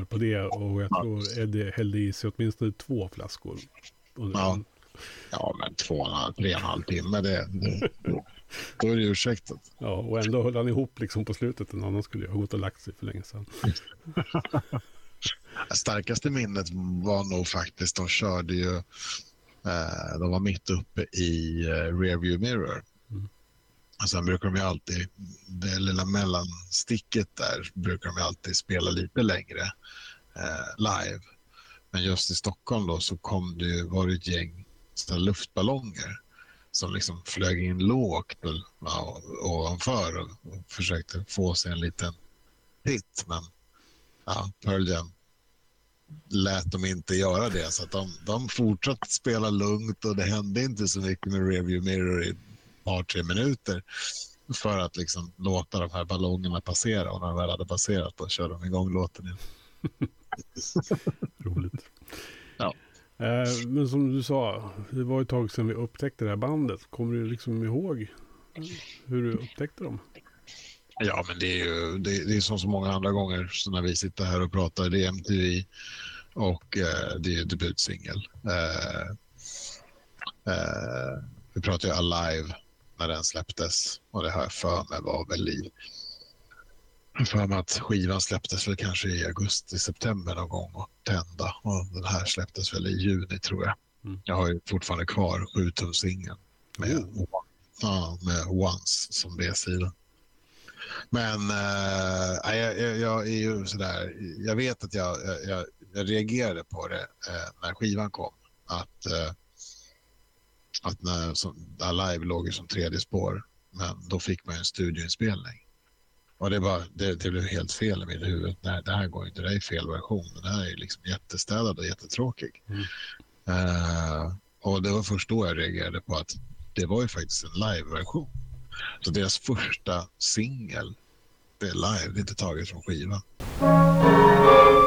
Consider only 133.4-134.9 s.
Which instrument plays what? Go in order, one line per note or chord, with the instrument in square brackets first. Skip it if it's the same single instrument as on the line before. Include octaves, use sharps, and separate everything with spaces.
[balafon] E3 D#5 [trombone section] C#4
[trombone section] C#3 [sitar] F#3 G#3 [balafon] C#4 A#4 C5 [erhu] A#5
[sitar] G#3 C4 A4 [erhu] D6